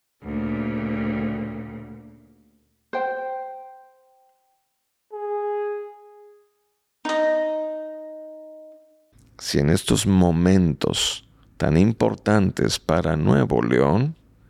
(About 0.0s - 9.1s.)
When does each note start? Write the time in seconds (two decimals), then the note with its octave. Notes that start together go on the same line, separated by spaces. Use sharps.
0.22 D2 A#2 C#3
2.93 C5 G5
5.13 G#4
7.05 D#4 D#5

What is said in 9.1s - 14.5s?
si en estos momentos tan importantes para Nuevo León,